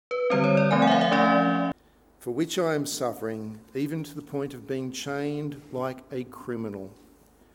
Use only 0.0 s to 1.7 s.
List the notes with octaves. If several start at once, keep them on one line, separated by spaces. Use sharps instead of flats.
B4
D3 G3 C4 C5
C#5
D5
F3 A3 C4 G#5
F#5
E5
F5
E5
F3 A3 C#4 D5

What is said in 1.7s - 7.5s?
for which I am suffering, even to the point of being chained like a criminal.